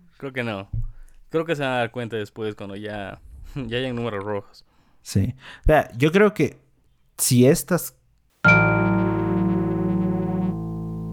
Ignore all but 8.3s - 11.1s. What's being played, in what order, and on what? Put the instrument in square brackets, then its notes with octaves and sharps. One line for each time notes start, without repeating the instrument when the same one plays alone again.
[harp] A1 [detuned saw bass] F#3 [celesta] F6 D7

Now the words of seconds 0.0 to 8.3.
Creo que no. Creo que se van a dar cuenta después cuando ya, ya hayan números rojos. Sí. O sea, yo creo que si estas,